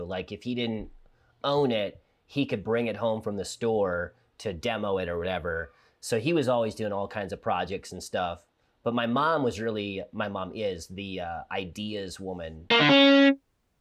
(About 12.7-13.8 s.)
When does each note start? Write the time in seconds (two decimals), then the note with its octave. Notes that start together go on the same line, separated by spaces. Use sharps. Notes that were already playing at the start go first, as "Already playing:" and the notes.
12.71 A#3
12.80 D3
12.89 C#4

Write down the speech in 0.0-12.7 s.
Like if he didn't own it, he could bring it home from the store to demo it or whatever. So he was always doing all kinds of projects and stuff. But my mom was really, my mom is the uh, ideas woman.